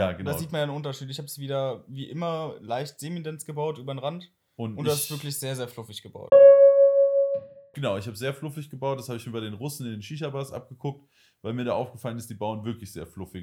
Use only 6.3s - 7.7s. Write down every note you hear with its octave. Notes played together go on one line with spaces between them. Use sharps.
C#5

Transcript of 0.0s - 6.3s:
Ja, genau. Da sieht man ja einen Unterschied. Ich habe es wieder, wie immer, leicht Semidens gebaut über den Rand. Und, Und ich, das ist wirklich sehr, sehr fluffig gebaut.